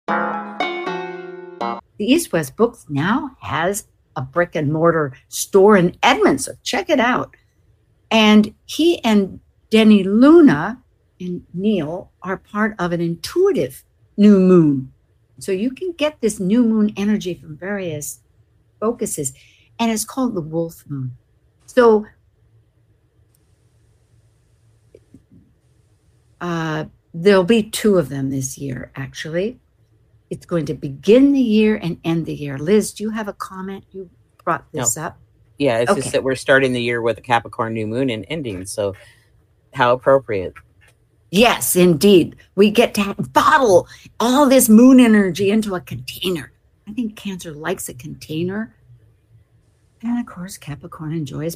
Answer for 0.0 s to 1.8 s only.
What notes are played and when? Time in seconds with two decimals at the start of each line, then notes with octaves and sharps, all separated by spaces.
0.08 E3 F3 G#3 C#4
0.33 G#5
0.60 F4 F#5
0.86 F3 F#4
1.61 A#2 G3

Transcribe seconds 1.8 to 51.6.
the East West Books now has a brick and mortar store in Edmonds. So check it out. And he and Deni Luna and Neil are part of an intuitive new moon. So you can get this new moon energy from various focuses, and it's called the wolf moon. So Uh, there'll be two of them this year, actually. It's going to begin the year and end the year. Liz, do you have a comment? You brought this no. up. Yeah, it's okay. just that we're starting the year with a Capricorn new moon and ending. So, how appropriate. Yes, indeed. We get to bottle all this moon energy into a container. I think Cancer likes a container. And of course, Capricorn enjoys